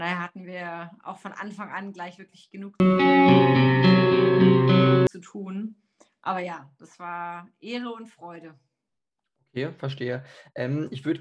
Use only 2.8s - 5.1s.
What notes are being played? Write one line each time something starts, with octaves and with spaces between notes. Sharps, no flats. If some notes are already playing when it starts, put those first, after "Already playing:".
Already playing: F#3
C#4
C3
C3
F#3
C3
C3
F#3